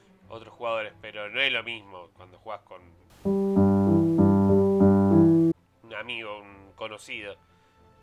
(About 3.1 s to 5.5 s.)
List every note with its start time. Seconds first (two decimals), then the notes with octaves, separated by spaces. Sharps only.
3.25 G3
3.56 G2
3.87 E3
4.18 G2
4.49 G3
4.80 G2
5.11 E3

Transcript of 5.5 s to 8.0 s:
un amigo, un conocido.